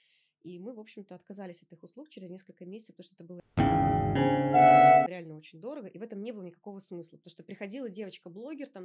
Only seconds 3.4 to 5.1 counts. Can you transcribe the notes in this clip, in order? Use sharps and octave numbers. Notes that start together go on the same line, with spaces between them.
G#1 E2 C#3 E4 G5
C#3 D4 C5 G#5
D3 B3 E5 F#5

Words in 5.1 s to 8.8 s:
реально очень дорого, и в этом не было никакого смысла, потому что приходила девочка-блогер, там,